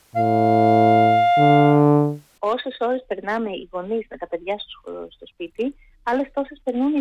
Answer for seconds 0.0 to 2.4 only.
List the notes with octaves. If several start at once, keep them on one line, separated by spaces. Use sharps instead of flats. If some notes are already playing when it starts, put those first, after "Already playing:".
A2 F5
D3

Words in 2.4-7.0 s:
Όσες ώρες περνάμε οι γονείς με τα παιδιά στο, στο σπίτι, άλλες τόσες περνούν οι